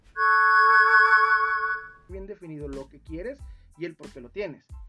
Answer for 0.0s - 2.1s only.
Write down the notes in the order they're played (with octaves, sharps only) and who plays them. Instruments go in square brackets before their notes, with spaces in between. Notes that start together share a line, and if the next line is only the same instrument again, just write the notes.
[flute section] A4 C#6 F#6 G#6